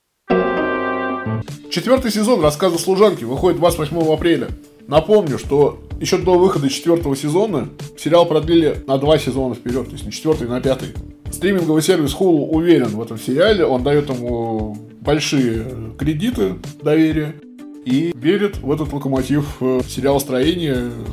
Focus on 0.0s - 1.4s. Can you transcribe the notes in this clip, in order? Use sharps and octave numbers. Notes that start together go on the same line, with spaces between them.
F#2 F#3 A#3 C4 G4 E5
D#4
A2